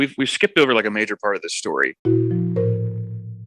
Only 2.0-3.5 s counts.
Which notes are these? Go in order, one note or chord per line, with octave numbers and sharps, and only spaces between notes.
A#2 E4 F#4
F3
A2 A#4 C5